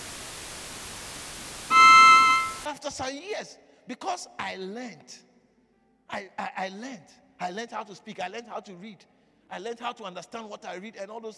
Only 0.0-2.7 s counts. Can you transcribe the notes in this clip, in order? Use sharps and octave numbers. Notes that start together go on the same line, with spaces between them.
C6 E6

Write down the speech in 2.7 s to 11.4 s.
after some years, because I learned, I, I, I learned. I learned how to speak. I learned how to read. I learned how to understand what I read and all those